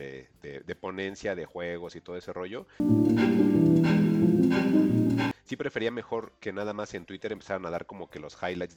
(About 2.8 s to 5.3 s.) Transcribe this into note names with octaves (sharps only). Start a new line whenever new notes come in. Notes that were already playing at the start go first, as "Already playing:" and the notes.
Already playing: F#3 A#3 D4
A2
A#3
G3
D4
E3
B3
G#3
E4
F3
C4
G3
D#4
A#2
C#4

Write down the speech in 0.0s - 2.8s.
de, de- de ponencia de juegos y todo ese rollo.